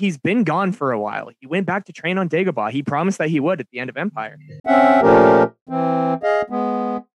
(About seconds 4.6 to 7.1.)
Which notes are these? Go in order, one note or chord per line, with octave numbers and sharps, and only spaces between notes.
C4 C#4 E5 F#5
A#2 F3 A3 C#4 G4 A#4
E3 C4
G#4 D#5 F5
G#3 B3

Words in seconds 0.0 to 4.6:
he's been gone for a while. He went back to train on Dagobah. He promised that he would at the end of Empire.